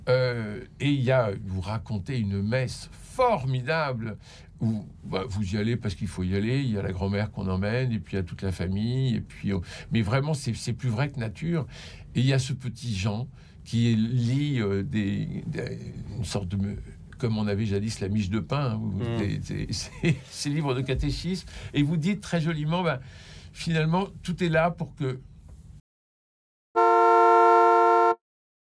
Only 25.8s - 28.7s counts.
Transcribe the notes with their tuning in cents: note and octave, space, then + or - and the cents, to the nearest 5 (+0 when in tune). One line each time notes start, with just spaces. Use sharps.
F4 +0 A#4 -40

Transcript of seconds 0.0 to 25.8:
euh, et il y a vous racontez une messe formidable où bah, vous y allez parce qu'il faut y aller. Il y a la grand-mère qu'on emmène, et puis il y a toute la famille, et puis oh, mais vraiment c'est plus vrai que nature. Et il y a ce petit Jean qui lit euh, des, des- une sorte de me- comme on avait jadis la miche de pain, des- ces, ces livres de catéchisme, et vous dites très joliment, bah, finalement, tout est là pour que